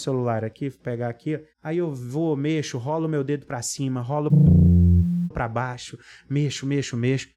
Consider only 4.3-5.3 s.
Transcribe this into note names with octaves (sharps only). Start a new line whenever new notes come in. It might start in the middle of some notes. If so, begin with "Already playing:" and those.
Already playing: D3 F3
F2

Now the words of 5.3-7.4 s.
para baixo, mexo, mexo, mexo.